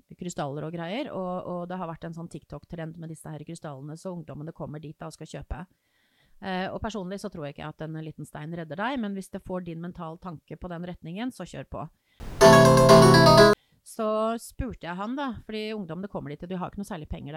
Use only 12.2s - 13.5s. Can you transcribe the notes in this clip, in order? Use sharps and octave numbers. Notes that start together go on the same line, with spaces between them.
C3 E3 A3 A4
C#5
C5
C5
C3 E3 A3 C5
F#4
E4
D#4
G#3 E4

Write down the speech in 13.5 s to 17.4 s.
Så spurte jeg han, da, fordi ungdommene kommer dit, og de har ikke noe særlig penger,